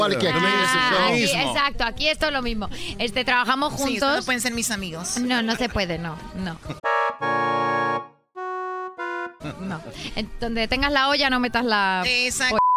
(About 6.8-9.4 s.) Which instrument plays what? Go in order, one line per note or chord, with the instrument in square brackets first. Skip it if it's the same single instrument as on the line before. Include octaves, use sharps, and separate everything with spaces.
[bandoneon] A#4 C#5 D5 E5 G#5 A#5
A#2 D3 A#4 C#5 G#5 C#6
F#4
F4 B4 F5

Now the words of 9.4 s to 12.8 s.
no. En donde tengas la olla no metas la... Exacto.